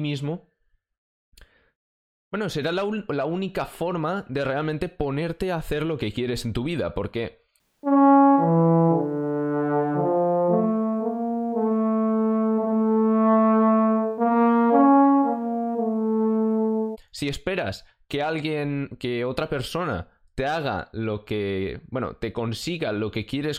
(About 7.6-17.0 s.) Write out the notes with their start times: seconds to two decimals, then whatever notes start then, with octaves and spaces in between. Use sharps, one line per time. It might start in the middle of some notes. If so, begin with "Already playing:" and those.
7.85 C#4
8.38 E3
8.90 D3
9.96 F3
10.50 A3
11.02 A#3
11.55 A3
12.60 A3
14.19 A#3
14.72 C#4
15.24 A#3
15.78 A3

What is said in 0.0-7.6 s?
mismo, bueno, será la, única forma de realmente ponerte a hacer lo que quieres en tu vida, porque